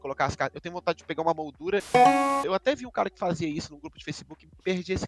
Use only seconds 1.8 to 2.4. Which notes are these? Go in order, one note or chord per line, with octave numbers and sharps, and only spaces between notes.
B3
C#4